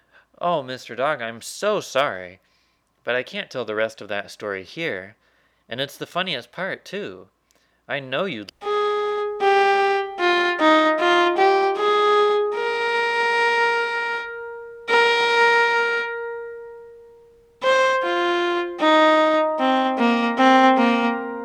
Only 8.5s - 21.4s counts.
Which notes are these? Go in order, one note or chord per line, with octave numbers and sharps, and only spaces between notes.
G#4
G4
F4
D#4
F4
G4
G#4
A#4
A#4
C5
F4
D#4
C4
A#3
C4
A#3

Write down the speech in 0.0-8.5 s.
Oh, Mr. Dog, I'm so sorry, but I can't tell the rest of that story here, and it's the funniest part, too. I know you'd